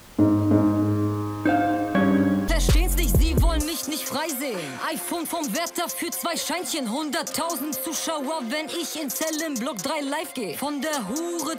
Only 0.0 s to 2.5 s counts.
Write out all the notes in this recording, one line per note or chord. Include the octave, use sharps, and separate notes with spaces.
G#2
G#2
D#4 C5 F5
G2 C#4 C#5